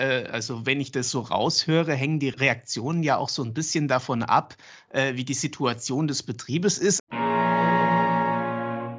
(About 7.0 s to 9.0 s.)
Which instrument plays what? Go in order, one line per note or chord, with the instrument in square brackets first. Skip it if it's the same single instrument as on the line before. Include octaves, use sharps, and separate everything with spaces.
[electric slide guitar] A#2 [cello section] E3 F3 G#4 [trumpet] C#4 [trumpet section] A#5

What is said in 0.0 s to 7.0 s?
Äh, also wenn ich das so raushöre, hängen die Reaktionen ja auch so ein bisschen davon ab, äh, wie die Situation des Betriebes ist.